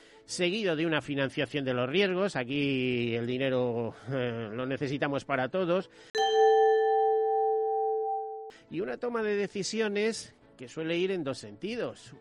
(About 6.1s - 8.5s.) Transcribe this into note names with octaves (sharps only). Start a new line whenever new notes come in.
A4 G5